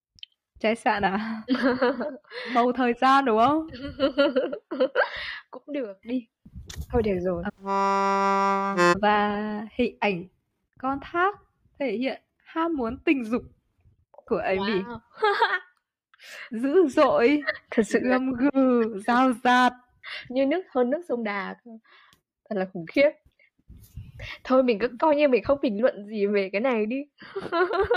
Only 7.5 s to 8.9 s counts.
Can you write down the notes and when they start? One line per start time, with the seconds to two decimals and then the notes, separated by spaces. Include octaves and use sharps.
7.60 G3
8.76 F3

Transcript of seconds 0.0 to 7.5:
Trái sạn à? Màu thời gian đúng không? cũng được đi. Thôi được rồi.